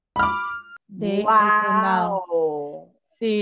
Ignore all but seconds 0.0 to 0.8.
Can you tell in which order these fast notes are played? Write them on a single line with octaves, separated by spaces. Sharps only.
B5 F6 D6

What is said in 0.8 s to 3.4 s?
de wow. condado. Sí,